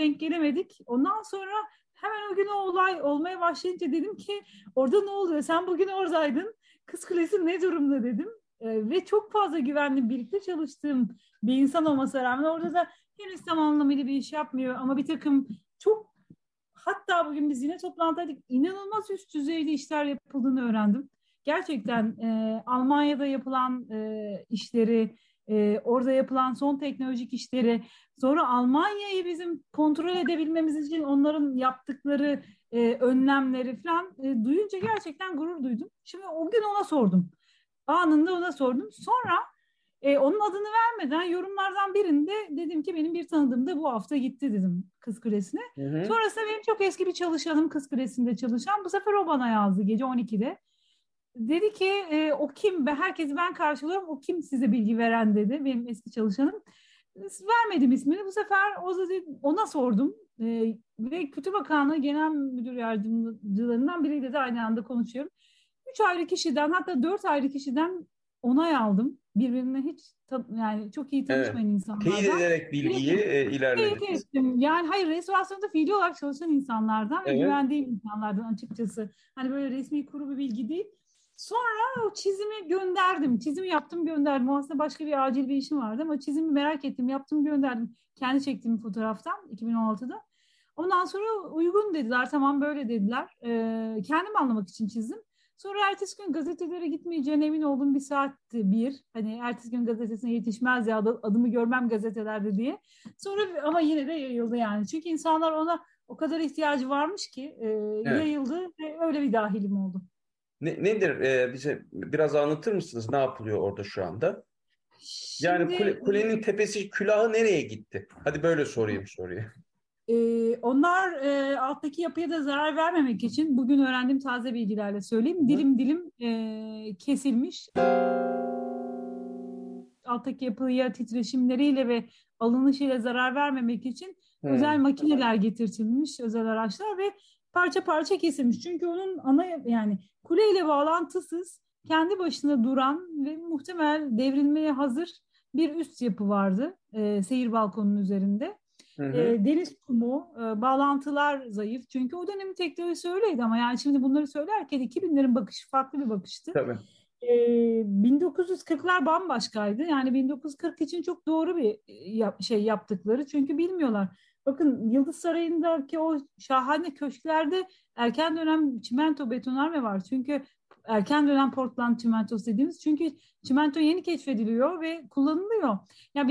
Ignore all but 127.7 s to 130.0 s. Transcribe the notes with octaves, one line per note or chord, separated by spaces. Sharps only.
F#3 B3 G4 G#4 C5 F5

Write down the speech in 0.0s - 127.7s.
denk gelemedik. Ondan sonra Hemen o gün o olay olmaya başlayınca dedim ki orada ne oluyor? Sen bugün oradaydın. Kız Kulesi ne durumda dedim. E, ve çok fazla güvenli birlikte çalıştığım bir insan olmasına rağmen orada da henüz tam anlamıyla bir iş yapmıyor ama bir takım çok hatta bugün biz yine toplantıdaydık. inanılmaz üst düzeyde işler yapıldığını öğrendim. Gerçekten e, Almanya'da yapılan e, işleri e, orada yapılan son teknolojik işleri, sonra Almanya'yı bizim kontrol edebilmemiz için onların yaptıkları e, önlemleri falan e, duyunca gerçekten gurur duydum. Şimdi o gün ona sordum. Anında ona sordum. Sonra e, onun adını vermeden yorumlardan birinde dedim ki benim bir tanıdığım da bu hafta gitti dedim Kız Kulesi'ne. Hı hı. Sonrasında benim çok eski bir çalışanım Kız Kulesi'nde çalışan bu sefer o bana yazdı gece 12'de. Dedi ki e, o kim? Ve herkesi ben karşılıyorum. O kim size bilgi veren dedi. Benim eski çalışanım. Vermedim ismini. Bu sefer o dedi, ona sordum. E, ve Kültür Bakanlığı Genel Müdür Yardımcılarından biriyle de aynı anda konuşuyorum. Üç ayrı kişiden hatta dört ayrı kişiden onay aldım. Birbirine hiç yani çok iyi tanışmayan evet. insanlardan. Teyit ederek bilgiyi e, ilerledik. Yani hayır restorasyonda fiili olarak çalışan insanlardan evet. ve güvendiğim insanlardan açıkçası. Hani böyle resmi kuru bir bilgi değil. Sonra o çizimi gönderdim. Çizimi yaptım gönderdim. O aslında başka bir acil bir işim vardı ama çizimi merak ettim. Yaptım gönderdim. Kendi çektiğim fotoğraftan 2016'da. Ondan sonra uygun dediler. Tamam böyle dediler. Ee, kendim anlamak için çizdim. Sonra ertesi gün gazetelere gitmeyeceğine emin olduğum bir saatti bir. Hani ertesi gün gazetesine yetişmez ya adımı görmem gazetelerde diye. Sonra ama yine de yayıldı yani. Çünkü insanlar ona o kadar ihtiyacı varmış ki e, evet. yayıldı ve öyle bir dahilim oldu. Ne, nedir e, bize biraz anlatır mısınız ne yapılıyor orada şu anda? Şimdi, yani kule, kulenin tepesi külahı nereye gitti? Hadi böyle sorayım soruyu. E, onlar e, alttaki yapıya da zarar vermemek için bugün öğrendiğim taze bilgilerle söyleyeyim. Dilim dilim e, kesilmiş.